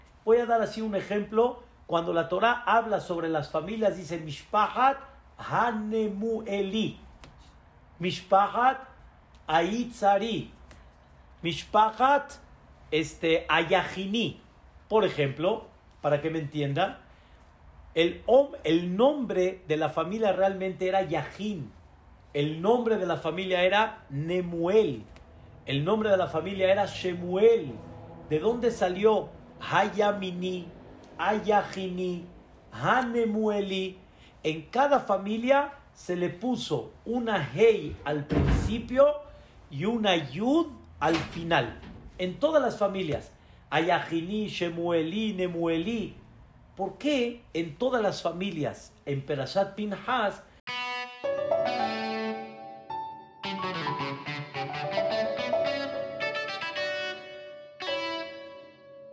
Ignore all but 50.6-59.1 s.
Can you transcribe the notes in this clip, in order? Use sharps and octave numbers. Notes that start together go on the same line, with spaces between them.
B3
C#5
D5
E5
B3 F#5
A3 G5
A5
G3 A5
C#6
F#3
E3 C#6
D3
B5
C#3 B5
D3
C#3 G5
F#5
D3
D5
G3
E5
A3 E5
C#5
B3 D5
E5
C#4 D5
C#5
A4 D5
A4
G4
E4
F#4 D5
F#4
E4 C#5